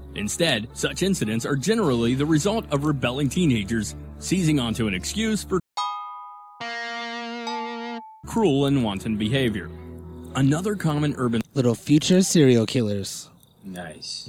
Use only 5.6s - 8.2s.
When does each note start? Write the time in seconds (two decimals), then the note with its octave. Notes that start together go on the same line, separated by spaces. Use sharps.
5.77 G#5 B5 D#6
6.61 A#3
7.47 A5